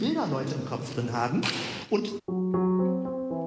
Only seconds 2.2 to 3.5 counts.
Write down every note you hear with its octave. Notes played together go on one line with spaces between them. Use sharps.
F#3
F#3
C4
C4
E3